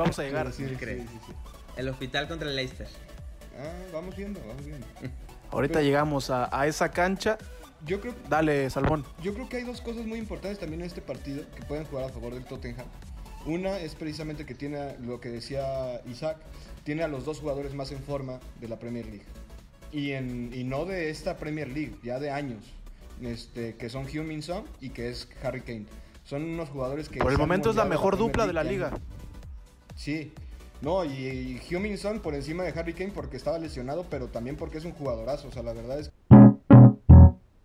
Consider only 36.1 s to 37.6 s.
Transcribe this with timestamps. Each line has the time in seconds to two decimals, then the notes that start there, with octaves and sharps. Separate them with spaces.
36.31 B2 G#3 C#4
36.71 B2 G#3 C#4
37.09 E2 B2 F#3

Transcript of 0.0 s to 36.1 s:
vamos a llegar. sí, sí, cree. sí, sí. el hospital contra el Leicester. Ah, vamos viendo, vamos viendo. Ahorita llegamos a, a esa cancha. Yo creo, Dale, Salmón. yo creo que hay dos cosas muy importantes también en este partido que pueden jugar a favor del Tottenham. Una es precisamente que tiene lo que decía Isaac, tiene a los dos jugadores más en forma de la Premier League. Y, en, y no de esta Premier League, ya de años, este, que son Heung-Min Son y que es Harry Kane. Son unos jugadores que... Por el momento es la mejor dupla de la liga. Sí. No, y, y Heung-Min Son por encima de Harry Kane porque estaba lesionado, pero también porque es un jugadorazo. O sea, la verdad es